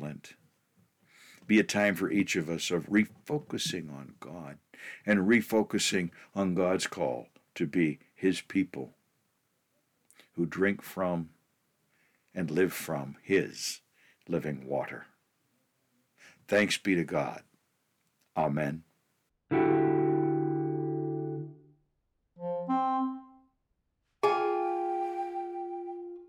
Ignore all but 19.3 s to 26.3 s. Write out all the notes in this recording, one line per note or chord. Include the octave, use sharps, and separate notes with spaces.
D3 E4 F#4 G4
F3
C4
F4 G#4 G5 G#5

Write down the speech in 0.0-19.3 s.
Lent be a time for each of us of refocusing on God and refocusing on God's call to be His people who drink from and live from His living water. Thanks be to God. Amen